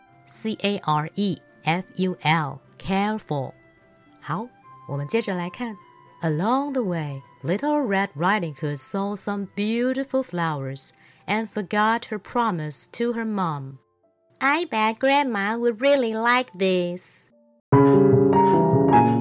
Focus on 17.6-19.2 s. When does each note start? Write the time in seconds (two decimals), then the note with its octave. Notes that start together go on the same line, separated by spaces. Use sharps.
17.72 C#3 B5
17.93 G3
18.12 C#3
18.33 G3 A#5
18.53 E3
18.73 C#3
18.88 A#5
18.93 A#2 G#5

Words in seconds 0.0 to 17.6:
C A R E F U L，careful。好，我们接着来看。Along the way, Little Red Riding Hood saw some beautiful flowers and forgot her promise to her mom. I bet Grandma would really like this.